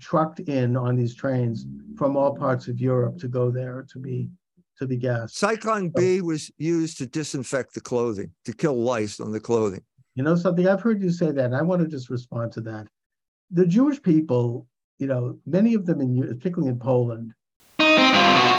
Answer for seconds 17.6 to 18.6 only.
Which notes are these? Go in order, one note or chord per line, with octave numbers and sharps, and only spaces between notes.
D#4
C4
G2 F4
B2 F#4